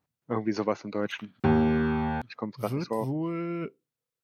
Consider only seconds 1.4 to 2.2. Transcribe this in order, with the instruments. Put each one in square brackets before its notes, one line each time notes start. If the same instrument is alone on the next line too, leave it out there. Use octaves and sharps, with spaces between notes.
[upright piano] D#2